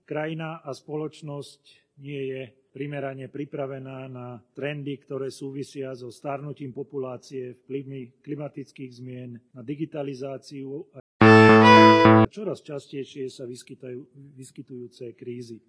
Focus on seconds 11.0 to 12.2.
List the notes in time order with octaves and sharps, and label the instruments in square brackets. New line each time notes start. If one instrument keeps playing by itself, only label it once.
[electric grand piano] A2 [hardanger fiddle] A4
[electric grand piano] A2
[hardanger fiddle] B4
[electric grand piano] E4
A2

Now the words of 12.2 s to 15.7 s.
čoraz častejšie sa vyskytujúce krízy.